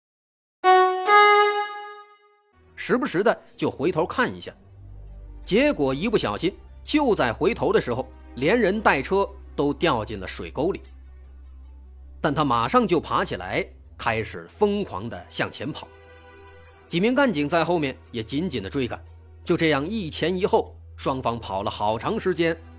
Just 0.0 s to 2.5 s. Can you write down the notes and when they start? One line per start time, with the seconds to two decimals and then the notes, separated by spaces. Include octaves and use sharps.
0.64 F#4
1.06 G#4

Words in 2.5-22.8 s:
时不时的就回头看一下。结果一不小心，就在回头的时候，连人带车都掉进了水沟里。但他马上就爬起来，开始疯狂的向前跑。几名干警在后面也紧紧地追赶。就这样一前一后，双方跑了好长时间，